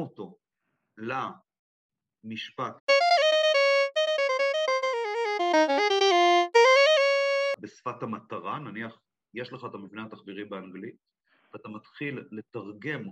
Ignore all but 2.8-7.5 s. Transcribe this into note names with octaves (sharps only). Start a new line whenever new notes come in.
C#5
F5
F5
C#5
D#5
D#5
D#5
C#5
D#5
D#5
C#5
C5
C#5
D#5
C5
C5
A#4
G#4
A#4
G#4
F4
D#4
C#4
G#4
G4
G4
F4
A#4
C5
C#5
D#5
C#5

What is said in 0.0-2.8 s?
אותו למשפט